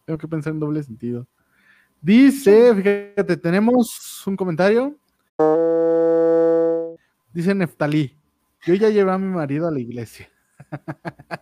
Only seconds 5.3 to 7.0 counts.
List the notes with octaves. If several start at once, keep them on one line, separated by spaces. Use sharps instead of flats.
D#3
E3